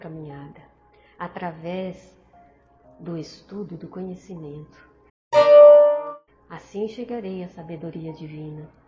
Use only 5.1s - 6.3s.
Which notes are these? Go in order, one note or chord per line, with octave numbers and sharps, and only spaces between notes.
D#3 D4 D5 A#5